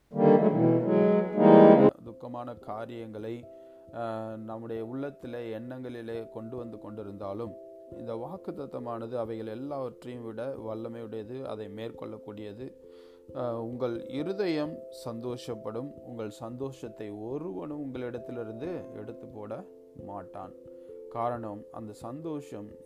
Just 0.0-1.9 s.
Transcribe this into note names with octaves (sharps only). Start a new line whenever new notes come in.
D3 D#3 G3 A#3
F#3 G#3 A3
B2 E3
F#3 G#3
E3 G3 G#3 A#3 D#4
C#3 G#3 C4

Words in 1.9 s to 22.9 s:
துக்கமான காரியங்களை நம்முடைய உள்ளத்தில் எண்ணங்களிலே கொண்டு வந்து கொண்டிருந்தாலும் இந்த வாக்குத்தத்தமானது அவைகள் எல்லாவற்றையும் விட வல்லமையுடையது அதை மேற்கொள்ளக்கூடியது. உங்கள் இருதயம் சந்தோஷப்படும் உங்கள் சந்தோஷத்தை ஒருவனும் உங்களிடத்திலிருந்து எடுத்து போட மாட்டான். காரணம் அந்த சந்தோஷம்